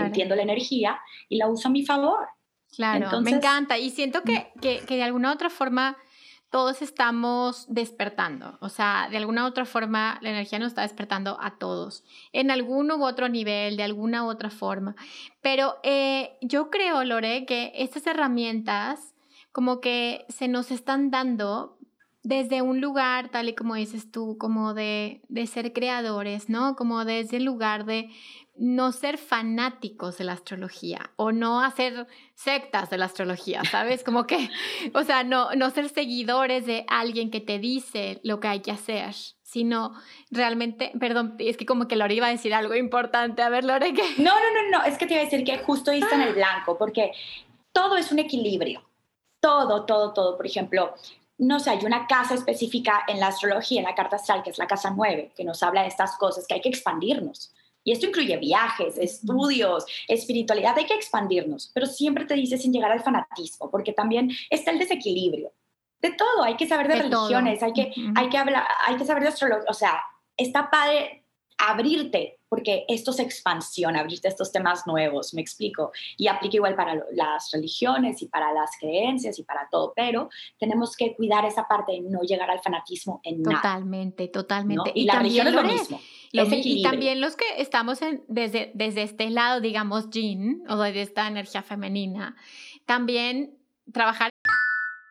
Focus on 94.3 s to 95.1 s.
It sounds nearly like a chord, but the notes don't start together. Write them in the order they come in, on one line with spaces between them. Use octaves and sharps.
A6 E6 F#6